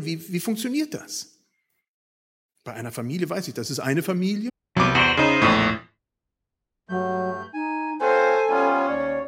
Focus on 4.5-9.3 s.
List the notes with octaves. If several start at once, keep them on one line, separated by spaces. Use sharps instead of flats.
C2 F#3 B3 D6
E2 F#4 C5 D5
C#3 D#4 C5 D#5 E5
A#1 E2 A2
G2 F#3 A3 G6
D#4 G#5
C4 F4 A4 C5 C#5 G#5
G3 B3 C#4 F4
D#2 C#5 D5